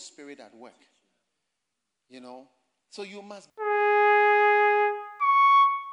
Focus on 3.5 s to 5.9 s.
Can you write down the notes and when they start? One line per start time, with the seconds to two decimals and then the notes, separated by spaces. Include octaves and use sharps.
3.60 G#4
5.22 C#6